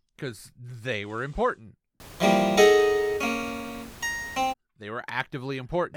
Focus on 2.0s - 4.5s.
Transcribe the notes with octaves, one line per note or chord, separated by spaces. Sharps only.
E3 F3 G3 A#3
D#4 G#4 A4 D#5 F#5 A#5
A#3 C#4
A#5
C4